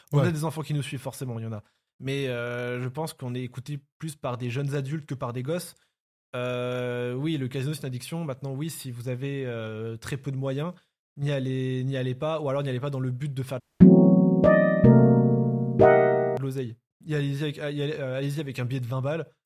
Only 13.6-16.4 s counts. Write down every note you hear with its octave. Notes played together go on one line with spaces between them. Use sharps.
E3 F#3 A3 B3 C4
D5 D#5
C3 A3 A#3 F#4 A#4
G4 A#4 D#5 E5 F#5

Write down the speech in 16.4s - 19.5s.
de l'oseille. Y Allez-y avec, y allez- euh, allez-y avec un billet de 20 balles.